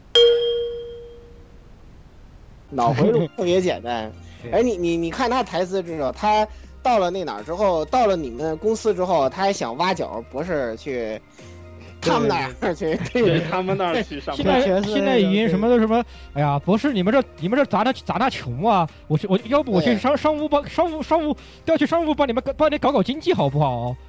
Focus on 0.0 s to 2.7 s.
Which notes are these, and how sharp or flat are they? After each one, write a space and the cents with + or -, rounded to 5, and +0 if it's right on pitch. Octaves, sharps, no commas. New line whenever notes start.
A#4 +25